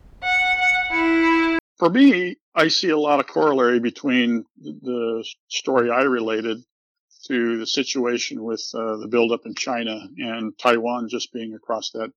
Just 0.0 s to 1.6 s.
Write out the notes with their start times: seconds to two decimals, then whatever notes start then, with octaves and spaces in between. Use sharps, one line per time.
0.23 F#5
0.91 E4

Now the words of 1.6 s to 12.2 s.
For me, I see a lot of corollary between the story I related to the situation with uh, the buildup in China and Taiwan just being across that